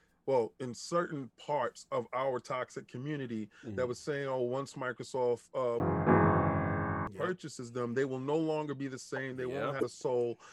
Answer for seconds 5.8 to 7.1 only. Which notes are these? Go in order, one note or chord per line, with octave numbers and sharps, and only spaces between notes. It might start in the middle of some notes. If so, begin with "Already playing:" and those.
Already playing: G#1 F#2 C#3 E3
G#1 F#2 C#3 E3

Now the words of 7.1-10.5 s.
purchases them, they will no longer be the same. They Yep. won't have a soul.